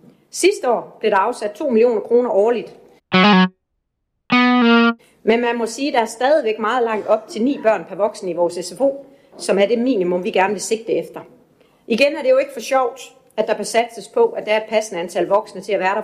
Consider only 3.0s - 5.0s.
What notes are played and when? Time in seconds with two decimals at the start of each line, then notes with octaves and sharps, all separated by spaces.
3.14 F#3
3.24 G#3
3.33 F#3
4.32 B3
4.62 A#3